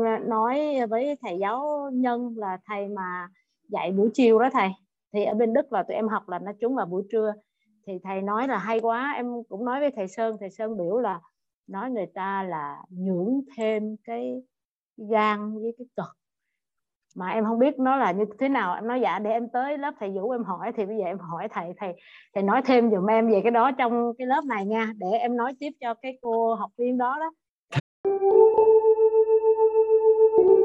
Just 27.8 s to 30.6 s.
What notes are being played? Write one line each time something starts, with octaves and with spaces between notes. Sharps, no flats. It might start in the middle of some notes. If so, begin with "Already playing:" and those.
G4
A4
A4
F#4
G4